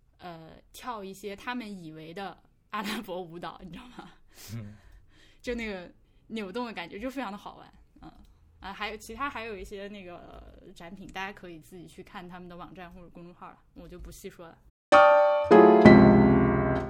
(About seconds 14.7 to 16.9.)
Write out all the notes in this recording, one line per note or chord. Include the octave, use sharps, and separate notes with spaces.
D5 G5 A5 C#6 D#6 F6
F#3 A3 E4 F4 G#4
G#1 C#2 C3 F3 B6